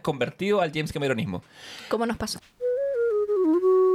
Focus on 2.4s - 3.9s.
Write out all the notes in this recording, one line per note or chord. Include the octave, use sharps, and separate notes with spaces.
B4
C#5
A#4
G#4
G#4
F#4
D#4
F4
F#4